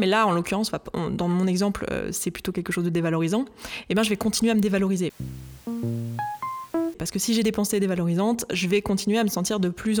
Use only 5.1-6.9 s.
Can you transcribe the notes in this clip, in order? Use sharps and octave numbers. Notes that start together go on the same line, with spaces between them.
C2
A#3
A#2
G#5
C6
E4